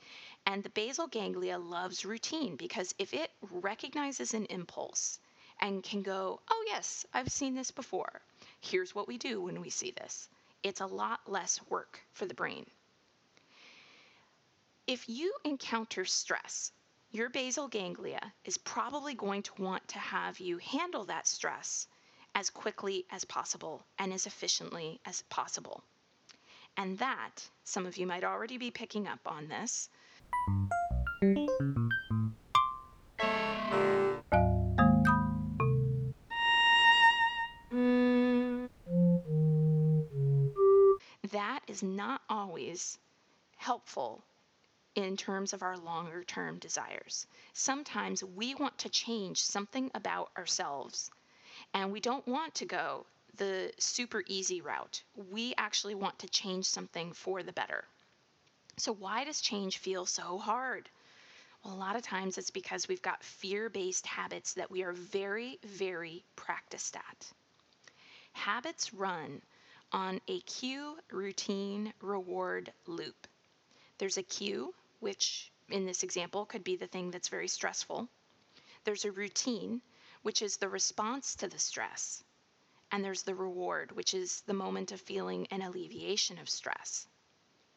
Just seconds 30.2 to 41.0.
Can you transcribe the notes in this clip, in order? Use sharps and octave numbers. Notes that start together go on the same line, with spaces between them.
B5
G2
F5
B1
F6
G3
D4
C5
C#3
A#2
G6
A2
C6 D6
G#3 A4 C#5 E5
A#2 D3 G4
D2 G#2 F#3 F5
D#3 G#3 A#3
B5 D#6 G6
C3
A#5
B3
F3
D#3
C#3
G4